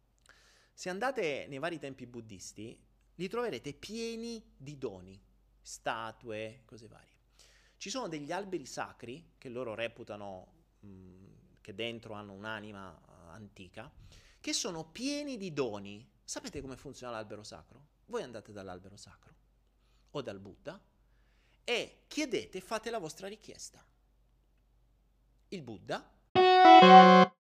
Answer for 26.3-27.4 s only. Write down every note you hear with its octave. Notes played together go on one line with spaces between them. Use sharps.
F#4
E4
F#3 C5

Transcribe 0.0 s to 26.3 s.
Se andate nei vari tempi buddisti, li troverete pieni di doni, statue, cose varie. Ci sono degli alberi sacri che loro reputano mm, che dentro hanno un'anima uh, antica, che sono pieni di doni. Sapete come funziona l'albero sacro? Voi andate dall'albero sacro o dal Buddha e chiedete, fate la vostra richiesta il Buddha